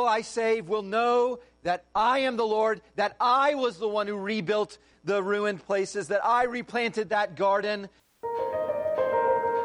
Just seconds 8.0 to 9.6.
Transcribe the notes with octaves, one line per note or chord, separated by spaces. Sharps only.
A#4
C5
D#5
D5
D#5
C5
A#4
C5
A#4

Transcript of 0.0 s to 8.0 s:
I save will know that I am the Lord, that I was the one who rebuilt the ruined places, that I replanted that garden